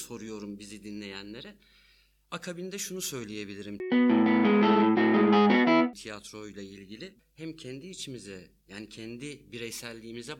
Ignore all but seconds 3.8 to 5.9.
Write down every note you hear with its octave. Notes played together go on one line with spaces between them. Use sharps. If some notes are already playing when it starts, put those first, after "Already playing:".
Already playing: F#4
B3
A2
B3
G#3
A2 A4
A2
A2 F#4
G#3
G#2 G#4
B3 F#4
B3 E4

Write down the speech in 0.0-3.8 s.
soruyorum bizi dinleyenlere. Akabinde şunu söyleyebilirim